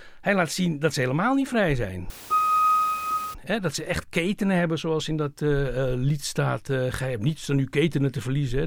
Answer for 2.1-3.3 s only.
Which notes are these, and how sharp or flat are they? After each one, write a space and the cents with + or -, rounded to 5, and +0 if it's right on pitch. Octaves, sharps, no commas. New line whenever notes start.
D#6 +15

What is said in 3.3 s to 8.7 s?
Hè? Dat ze echt ketenen hebben, zoals in dat eh, lied staat. eh gij hebt niets dan uw ketenen te verliezen, hè?